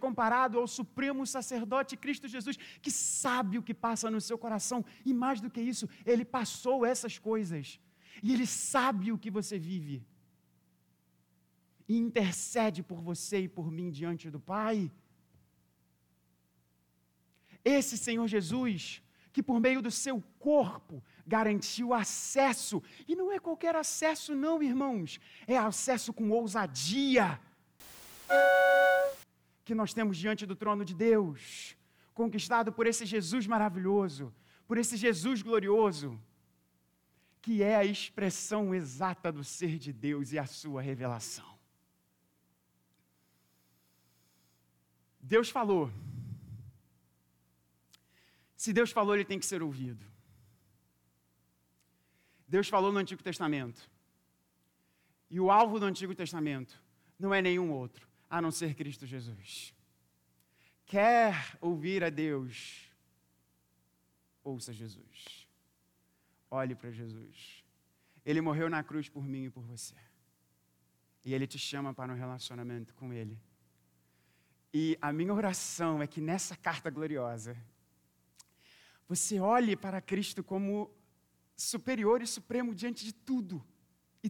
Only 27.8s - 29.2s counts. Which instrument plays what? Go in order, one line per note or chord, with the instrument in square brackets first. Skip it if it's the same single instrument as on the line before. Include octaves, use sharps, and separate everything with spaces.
[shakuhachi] C#5 [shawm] F#5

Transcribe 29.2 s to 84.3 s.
que nós temos diante do trono de Deus, conquistado por esse Jesus maravilhoso, por esse Jesus glorioso, que é a expressão exata do ser de Deus e a sua revelação. Deus falou. Se Deus falou, ele tem que ser ouvido. Deus falou no Antigo Testamento. E o alvo do Antigo Testamento não é nenhum outro a não ser Cristo Jesus. Quer ouvir a Deus? Ouça Jesus. Olhe para Jesus. Ele morreu na cruz por mim e por você. E ele te chama para um relacionamento com ele. E a minha oração é que nessa carta gloriosa, você olhe para Cristo como superior e supremo diante de tudo e